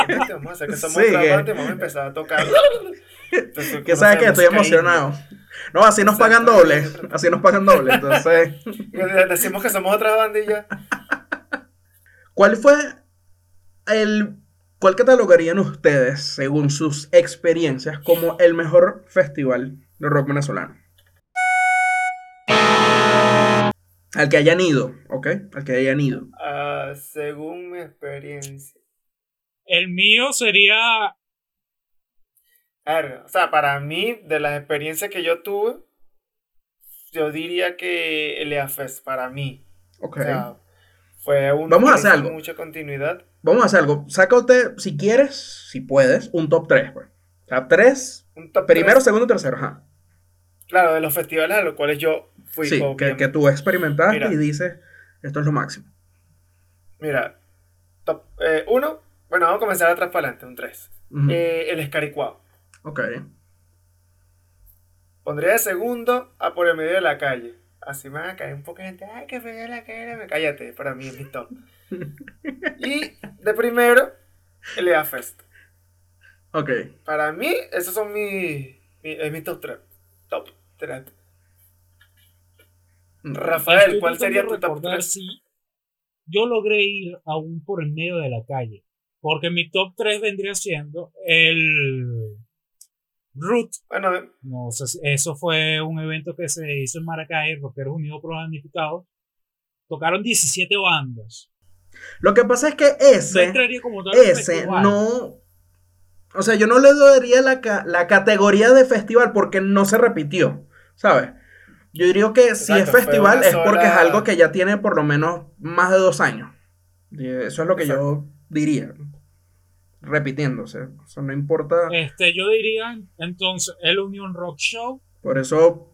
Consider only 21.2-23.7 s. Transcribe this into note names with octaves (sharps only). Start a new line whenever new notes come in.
F#5
B2 G#3 A3 D#5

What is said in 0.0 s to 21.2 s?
vamos hacer que somos Sí, otra que- vamos a empezar a tocar. Entonces, Que ¿cómo sabes que estoy emocionado. No, así nos pagan doble, así nos pagan doble, entonces... Decimos que somos otra ya. ¿Cuál fue el... ¿Cuál catalogarían ustedes, según sus experiencias, como el mejor festival de rock venezolano?